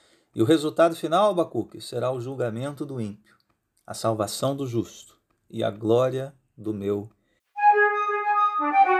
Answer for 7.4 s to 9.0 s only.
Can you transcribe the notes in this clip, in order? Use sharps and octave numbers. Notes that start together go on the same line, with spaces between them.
G#5
G#4
D#6
G#4
G#5
D#6
D4
G5
F#4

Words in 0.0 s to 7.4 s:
E o resultado final, Abacuque, será o julgamento do ímpio, a salvação do justo e a glória do meu